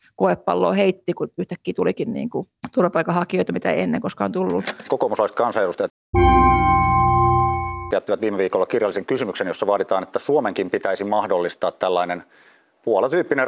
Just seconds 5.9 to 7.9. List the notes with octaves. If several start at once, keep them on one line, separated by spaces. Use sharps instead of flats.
B1 F2 F4 G5 C6 C#7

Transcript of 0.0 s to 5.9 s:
koepalloa heitti, kun yhtäkkiä tulikin niin kuin turvapaikanhakijoita, mitä ei ennen koskaan tullut. Kokoomuslaiset kansanedustajat